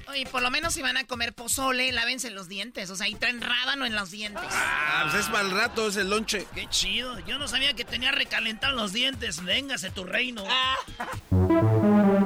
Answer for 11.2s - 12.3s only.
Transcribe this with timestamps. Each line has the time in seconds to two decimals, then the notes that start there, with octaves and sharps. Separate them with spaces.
11.32 F#2
11.50 E4
11.62 A2
11.83 G#3
12.03 G3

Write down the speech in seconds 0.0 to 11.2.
Oye, por lo menos si van a comer pozole, lávense los dientes. O sea, ahí traen rábano en los dientes. Ah, pues es mal rato, es el lonche. Qué chido. Yo no sabía que tenía recalentados los dientes. Véngase tu reino. Ah.